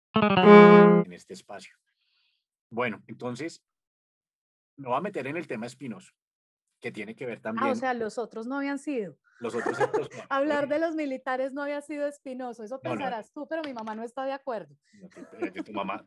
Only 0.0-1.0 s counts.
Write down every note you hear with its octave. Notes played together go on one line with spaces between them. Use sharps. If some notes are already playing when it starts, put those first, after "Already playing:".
A3
G#3
G3
F#3
F3 G#3